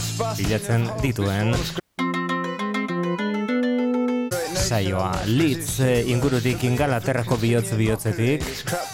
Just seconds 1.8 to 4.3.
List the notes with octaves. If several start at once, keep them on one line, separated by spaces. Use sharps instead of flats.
F3 C4
C4
C4
B4
G#3 C4
C4
F3 C4
B4
G#3 D4
A4
B3 D4
D4
A4
A4
A4